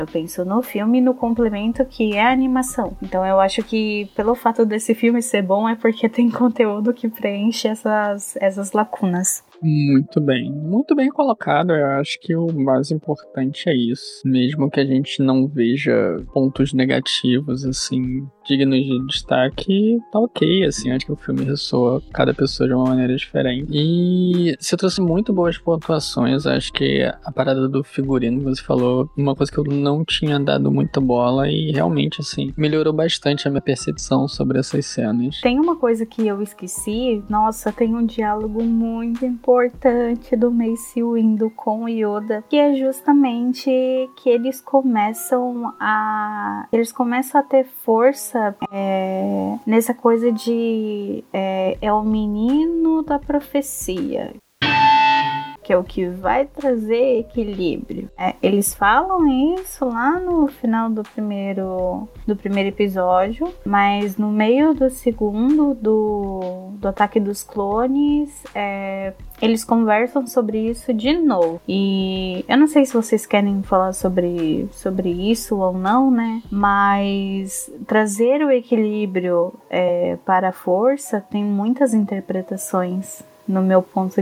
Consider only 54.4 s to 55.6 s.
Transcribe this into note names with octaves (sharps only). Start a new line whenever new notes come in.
C#3 A5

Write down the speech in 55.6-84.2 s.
que é o que vai trazer equilíbrio. É, eles falam isso lá no final do primeiro do primeiro episódio, mas no meio do segundo do, do ataque dos clones, é, eles conversam sobre isso de novo. E eu não sei se vocês querem falar sobre, sobre isso ou não, né? Mas trazer o equilíbrio é, para a força tem muitas interpretações no meu ponto